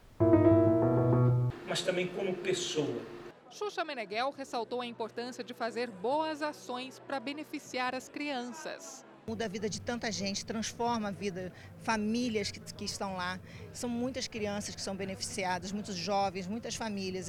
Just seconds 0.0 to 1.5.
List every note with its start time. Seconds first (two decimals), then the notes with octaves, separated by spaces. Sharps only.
0.20 A#2 E4
0.33 A#2 D#4
0.45 E4
0.51 A#2
0.67 A#2
0.82 B2
0.97 B2
1.13 B2
1.28 B2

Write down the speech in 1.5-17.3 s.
mas também como pessoa. Xuxa Meneghel ressaltou a importância de fazer boas ações para beneficiar as crianças muda a vida de tanta gente, transforma a vida, famílias que, que estão lá. São muitas crianças que são beneficiadas, muitos jovens, muitas famílias.